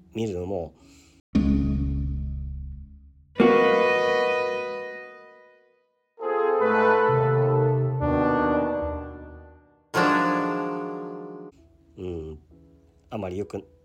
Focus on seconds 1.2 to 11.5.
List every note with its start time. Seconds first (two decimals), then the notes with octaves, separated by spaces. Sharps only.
1.35 D#1 C#2 G#3 C#4
3.40 A#3 F#4 B4 D#5
6.20 C4 F4 G#4 A4
6.60 G#2 A3 B4
7.08 D#2 C3
8.01 D#2 B2 D#3 D4
9.94 D#3 F3 F#3 G#3 D4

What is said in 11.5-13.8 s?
うんあまりよく